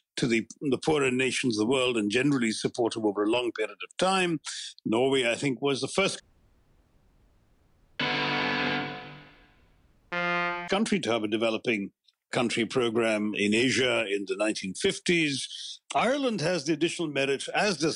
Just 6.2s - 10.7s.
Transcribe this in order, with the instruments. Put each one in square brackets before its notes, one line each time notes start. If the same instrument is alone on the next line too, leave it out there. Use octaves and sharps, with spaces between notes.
[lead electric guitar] D3 B3
[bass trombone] F3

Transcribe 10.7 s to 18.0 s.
country to have a developing country program in Asia in the 1950s. Ireland has the additional merit, as does